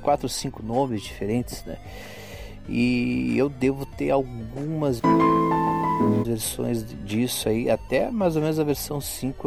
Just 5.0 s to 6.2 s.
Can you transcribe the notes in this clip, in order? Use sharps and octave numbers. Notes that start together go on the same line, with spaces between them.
E3 A3 C4 B5
C6
A5
A5
B5
A2 G#3 B3 D4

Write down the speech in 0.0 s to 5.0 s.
quatro, cinco nomes diferentes, né? E eu devo ter algumas